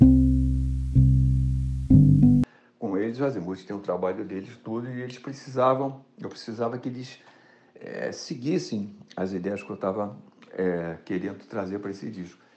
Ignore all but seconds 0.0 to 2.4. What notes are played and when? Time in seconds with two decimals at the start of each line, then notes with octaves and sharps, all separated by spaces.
0.01 C2 C3 C4
0.95 C2 C3
1.90 G#1 G2 D3 C4
2.23 B3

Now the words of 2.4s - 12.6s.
com eles. O Azimuth tem o trabalho deles tudo e eles precisavam, eu precisava que eles é, seguissem as ideias que eu estava é, querendo trazer para esse disco.